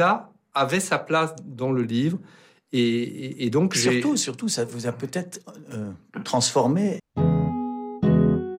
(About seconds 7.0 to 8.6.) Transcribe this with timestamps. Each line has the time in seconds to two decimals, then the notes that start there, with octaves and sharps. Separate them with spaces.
7.16 E2 C#3 G#3 G#4
8.02 E2 C#3 G#3 F#4